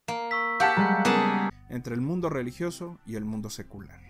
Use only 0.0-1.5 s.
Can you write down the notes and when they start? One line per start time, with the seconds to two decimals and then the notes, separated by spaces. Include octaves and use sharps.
0.08 A#3
0.31 C#6 E6 B6
0.60 G4 F5 F#5 A5
0.77 G3 G#3 A#5 G6
1.05 C#3 A#3 B3 G#4 F#5 A5 D#6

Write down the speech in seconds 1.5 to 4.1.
entre el mundo religioso y el mundo secular.